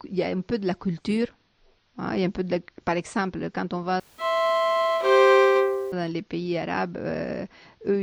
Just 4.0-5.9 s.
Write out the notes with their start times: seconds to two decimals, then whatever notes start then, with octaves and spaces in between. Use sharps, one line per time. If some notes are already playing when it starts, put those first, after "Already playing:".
4.20 E5 C6
5.02 G4 C5